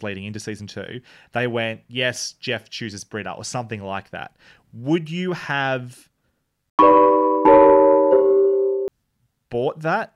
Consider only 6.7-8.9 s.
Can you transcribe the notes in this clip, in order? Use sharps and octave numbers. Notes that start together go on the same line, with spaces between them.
D#4 G4 B4 D5 B5 C#6
D#4 G4 A#4 C#5 A5 B5
G4 C5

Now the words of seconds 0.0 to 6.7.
leading into season two, they went, yes, Jeff chooses Britta or something like that. Would you have